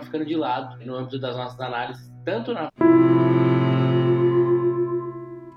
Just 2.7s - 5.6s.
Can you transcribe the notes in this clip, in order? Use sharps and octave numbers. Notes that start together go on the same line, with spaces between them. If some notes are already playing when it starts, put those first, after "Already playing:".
A2 C3 F3 E4 F4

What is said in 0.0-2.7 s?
ficando de lado no âmbito das nossas análises tanto na